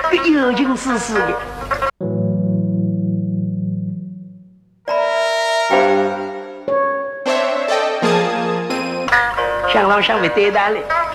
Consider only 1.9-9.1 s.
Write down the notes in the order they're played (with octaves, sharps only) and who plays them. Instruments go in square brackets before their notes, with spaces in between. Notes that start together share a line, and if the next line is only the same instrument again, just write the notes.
[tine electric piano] A2 E3 F#3
[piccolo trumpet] A#4 [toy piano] D5 A#5 B5 [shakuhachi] E5
[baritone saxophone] G2 [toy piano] C5 F5 G5
[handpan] C#5
[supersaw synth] C4 D4 C5 C#5 E5
A4 D5 D#5 G5
F3 A#3 G#4 A5 D#6 G#6
F2 C4 D#7